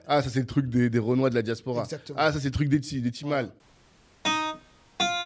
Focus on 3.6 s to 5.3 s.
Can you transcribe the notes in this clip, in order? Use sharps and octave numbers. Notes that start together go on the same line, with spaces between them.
D#4
F4